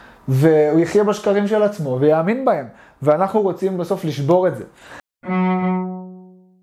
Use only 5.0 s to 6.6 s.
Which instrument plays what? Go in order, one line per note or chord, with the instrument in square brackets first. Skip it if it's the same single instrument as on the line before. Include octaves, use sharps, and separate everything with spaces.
[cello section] F#3